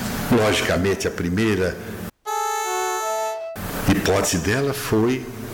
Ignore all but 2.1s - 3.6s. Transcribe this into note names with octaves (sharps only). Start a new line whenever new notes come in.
G#4 A4
F#4
E5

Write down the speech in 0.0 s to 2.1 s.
Logicamente, a primeira